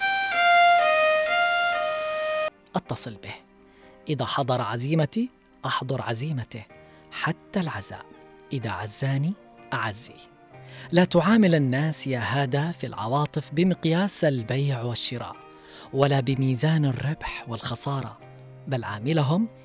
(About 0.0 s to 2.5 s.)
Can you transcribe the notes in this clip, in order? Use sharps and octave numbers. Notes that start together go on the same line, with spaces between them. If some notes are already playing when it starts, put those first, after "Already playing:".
Already playing: G5
F5
D#5
F5
D#5